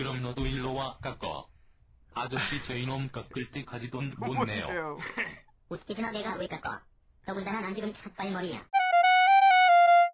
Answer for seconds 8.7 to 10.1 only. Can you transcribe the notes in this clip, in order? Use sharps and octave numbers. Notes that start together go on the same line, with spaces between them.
G5
F#5
F5
F#5
G5
G5
F#5
F5
F5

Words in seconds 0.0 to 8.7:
그럼 너도 일로 와 깎어 아저씨 저 이놈 깎을 때 가지돈 못 내요 웃기지마 내가 왜 깎아. 더군다나 난 지금 삭발 머리야.